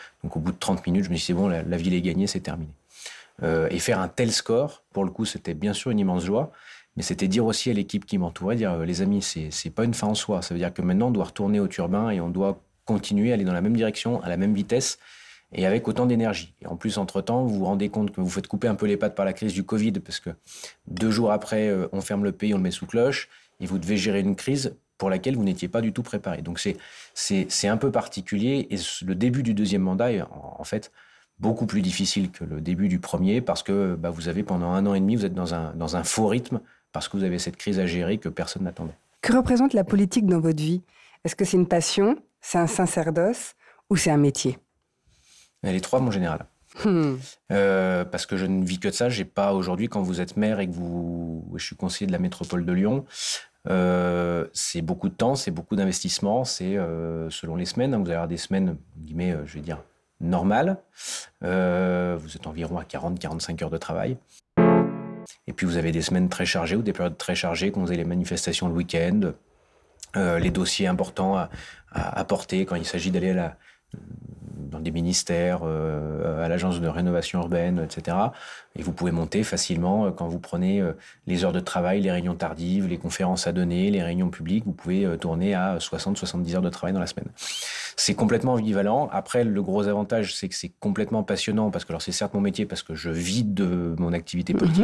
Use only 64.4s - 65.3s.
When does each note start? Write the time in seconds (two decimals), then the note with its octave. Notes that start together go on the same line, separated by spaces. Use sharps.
64.57 C#3 F3 A3 C#4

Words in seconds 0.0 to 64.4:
Donc au bout de 30 minutes, je me suis dit bon, la, ville est gagnée, c'est terminé. Euh, et faire un tel score, pour le coup, c'était bien sûr une immense joie, mais c'était dire aussi à l'équipe qui m'entourait, dire les amis, c'est pas une fin en soi. Ça veut dire que maintenant on doit retourner au turbin et on doit continuer à aller dans la même direction, à la même vitesse et avec autant d'énergie. Et en plus, entre-temps, vous vous rendez compte que vous faites couper un peu les pattes par la crise du Covid, parce que deux jours après, euh, on ferme le pays, on le met sous cloche, et vous devez gérer une crise pour laquelle vous n'étiez pas du tout préparé. Donc c'est un peu particulier, et le début du deuxième mandat est en fait beaucoup plus difficile que le début du premier, parce que bah, vous avez pendant un an et demi, vous êtes dans un, dans un faux rythme, parce que vous avez cette crise à gérer que personne n'attendait. Que représente la politique dans votre vie? Est-ce que c'est une passion, c'est un sacerdoce, ou c'est un métier? Les trois, mon général. Hmm. Euh, parce que je ne vis que de ça. J'ai pas aujourd'hui, quand vous êtes maire et que vous, je suis conseiller de la métropole de Lyon, euh, c'est beaucoup de temps, c'est beaucoup d'investissement, c'est euh, selon les semaines. Hein, vous allez avoir des semaines, guillemets, je vais dire, normales. Vous êtes environ à 40-45 heures de travail.